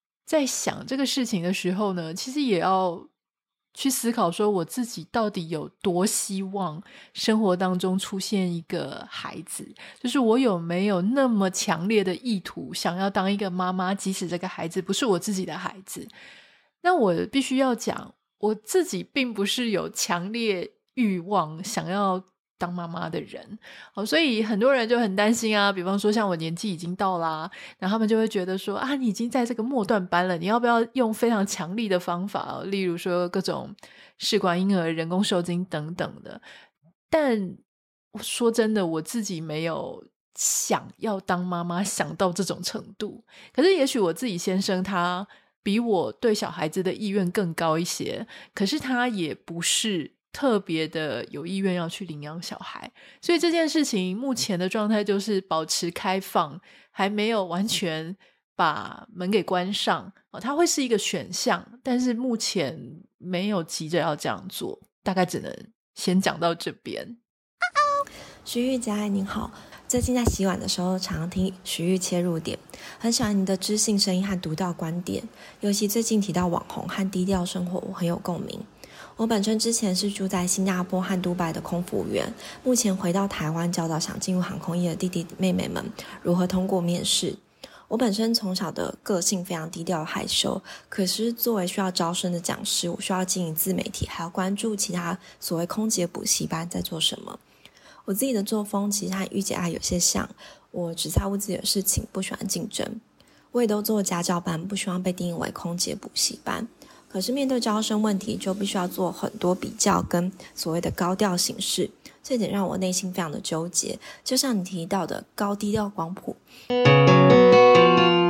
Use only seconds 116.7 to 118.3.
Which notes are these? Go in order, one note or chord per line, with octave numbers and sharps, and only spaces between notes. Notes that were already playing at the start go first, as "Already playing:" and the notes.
Already playing: B3
C#3
F#3
B3
F#4
F3
F4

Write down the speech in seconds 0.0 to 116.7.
在想这个事情的时候呢，其实也要去思考说，我自己到底有多希望生活当中出现一个孩子，就是我有没有那么强烈的意图想要当一个妈妈，即使这个孩子不是我自己的孩子。那我必须要讲，我自己并不是有强烈欲望想要。当妈妈的人，哦，所以很多人就很担心啊。比方说，像我年纪已经到啦，然后他们就会觉得说啊，你已经在这个末段班了，你要不要用非常强力的方法，例如说各种试管婴儿、人工受精等等的。但说真的，我自己没有想要当妈妈，想到这种程度。可是，也许我自己先生他比我对小孩子的意愿更高一些，可是他也不是。特别的有意愿要去领养小孩，所以这件事情目前的状态就是保持开放，还没有完全把门给关上。哦，它会是一个选项，但是目前没有急着要这样做，大概只能先讲到这边。徐玉佳，您好，最近在洗碗的时候常常听徐玉切入点，很喜欢您的知性声音和独到观点，尤其最近提到网红和低调生活，我很有共鸣。我本身之前是住在新加坡和杜拜的空服员，目前回到台湾教导想进入航空业的弟弟妹妹们如何通过面试。我本身从小的个性非常低调害羞，可是作为需要招生的讲师，我需要经营自媒体，还要关注其他所谓空姐补习班在做什么。我自己的作风其实和御姐爱有些像，我只在乎自己的事情，不喜欢竞争。我也都做家教班，不希望被定义为空姐补习班。可是面对招生问题，就必须要做很多比较跟所谓的高调形式，这点让我内心非常的纠结。就像你提到的高低调广谱，